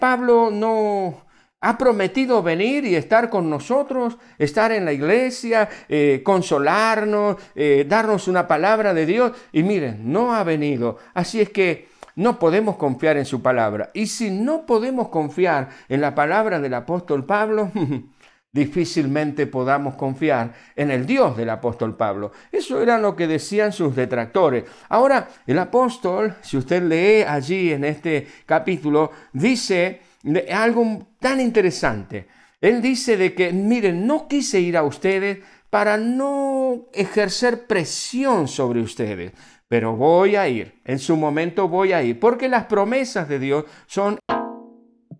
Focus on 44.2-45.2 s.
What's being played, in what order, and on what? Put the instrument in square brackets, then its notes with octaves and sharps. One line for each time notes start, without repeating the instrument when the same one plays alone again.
[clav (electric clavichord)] A#3 C4 E4 G#4 A#4 C5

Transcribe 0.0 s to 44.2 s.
Pablo no ha prometido venir y estar con nosotros, estar en la iglesia, eh, consolarnos, eh, darnos una palabra de Dios. Y miren, no ha venido. Así es que no podemos confiar en su palabra. Y si no podemos confiar en la palabra del apóstol Pablo, difícilmente podamos confiar en el Dios del apóstol Pablo. Eso era lo que decían sus detractores. Ahora, el apóstol, si usted lee allí en este capítulo, dice algo tan interesante. Él dice de que, miren, no quise ir a ustedes para no ejercer presión sobre ustedes, pero voy a ir, en su momento voy a ir, porque las promesas de Dios son